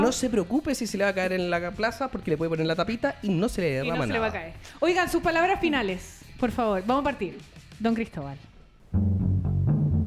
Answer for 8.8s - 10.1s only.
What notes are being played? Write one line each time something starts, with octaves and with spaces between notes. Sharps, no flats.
F#2 G#3
G1 F#2
F#1
D3 D#3 G#3 A#3
F2 D#3 A3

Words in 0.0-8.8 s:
No se preocupe si se le va a caer en la plaza porque le puede poner la tapita y no se le y derrama no se le va a nada. caer. Oigan, sus palabras finales, por favor. Vamos a partir. Don Cristóbal.